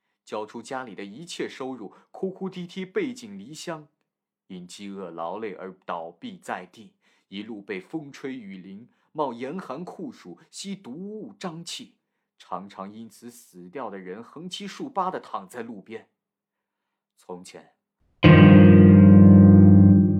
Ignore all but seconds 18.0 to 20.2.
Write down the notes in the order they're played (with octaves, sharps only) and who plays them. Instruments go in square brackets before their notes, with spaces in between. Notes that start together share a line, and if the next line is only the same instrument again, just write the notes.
[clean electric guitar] G2 D#3 F3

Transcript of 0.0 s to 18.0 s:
交出家里的一切收入，哭哭啼啼，背井离乡。因饥饿劳累而倒闭在地，一路被风吹雨淋，冒严寒酷暑，吸毒物瘴气，常常因此死掉的人横七竖八的躺在路边。从前